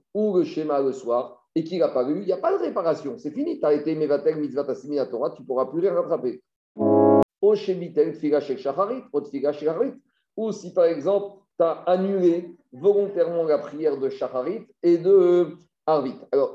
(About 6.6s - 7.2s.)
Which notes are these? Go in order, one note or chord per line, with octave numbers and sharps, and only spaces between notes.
G#2 G#3 C#4 E4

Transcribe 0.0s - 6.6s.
ou le schéma le soir, et qu'il n'a pas lu, il n'y a pas de réparation. C'est fini. Tu as été Mevatel, Mitzvah, Torah, tu ne pourras plus rien rattraper.